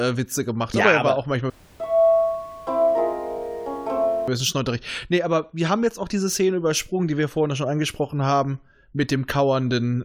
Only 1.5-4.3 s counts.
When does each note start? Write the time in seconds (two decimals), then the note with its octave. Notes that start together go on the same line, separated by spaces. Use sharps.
1.80 E5 C#6
2.67 C4 E4 D6
2.95 G#3 F4 A#4
3.66 C#4
3.86 A3 C4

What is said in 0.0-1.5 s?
äh, Witze gemacht, Ja, aber er war auch manchmal